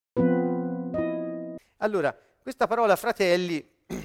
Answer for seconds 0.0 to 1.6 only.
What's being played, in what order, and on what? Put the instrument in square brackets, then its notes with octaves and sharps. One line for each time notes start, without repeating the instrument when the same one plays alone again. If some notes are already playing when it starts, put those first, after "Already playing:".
[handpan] F3 B3 C4 F4 B4
E4 D#5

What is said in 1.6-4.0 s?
Allora, questa parola fratelli